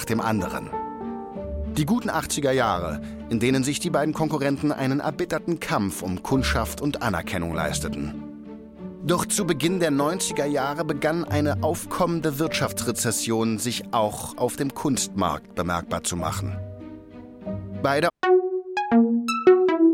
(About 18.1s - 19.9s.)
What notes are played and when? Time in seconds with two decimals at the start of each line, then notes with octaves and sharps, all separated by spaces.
18.23 F#4
18.77 G#5
18.92 A#3
19.28 E6
19.47 F#4
19.68 E4